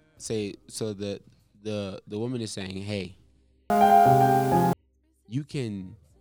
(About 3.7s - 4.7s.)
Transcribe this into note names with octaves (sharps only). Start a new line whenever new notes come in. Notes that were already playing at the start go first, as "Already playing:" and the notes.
Already playing: G#3 F5
G5
F5
C3
G5
F3 G#5